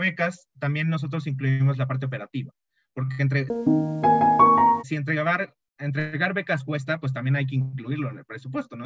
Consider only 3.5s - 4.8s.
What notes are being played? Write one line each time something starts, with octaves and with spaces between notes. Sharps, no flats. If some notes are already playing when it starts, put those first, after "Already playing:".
Already playing: A#3
D#3
A#3 G#5
G#5
A#3 C#6
A#5